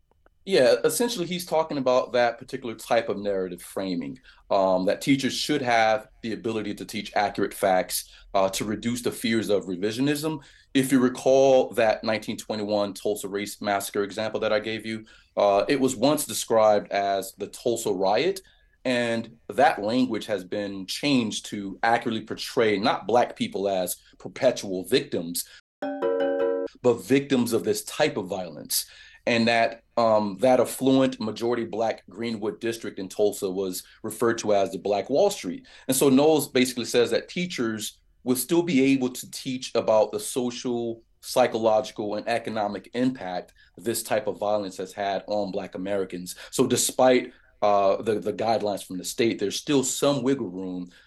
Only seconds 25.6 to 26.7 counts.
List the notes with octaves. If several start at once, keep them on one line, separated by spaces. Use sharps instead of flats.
C#4 D5
F4 A#4 C#5
C#4 C#5
F4 A#4 C#5